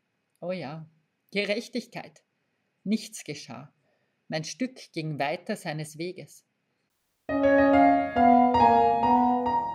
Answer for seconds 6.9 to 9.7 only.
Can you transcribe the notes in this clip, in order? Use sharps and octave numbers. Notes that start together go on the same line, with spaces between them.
C#4 D#5
C#5
D#5
F5
B3 F5
A#5
A#3 G#5
B3 A#5
A#5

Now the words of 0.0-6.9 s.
Oh ja, Gerechtigkeit. Nichts geschah. Mein Stück ging weiter seines Weges.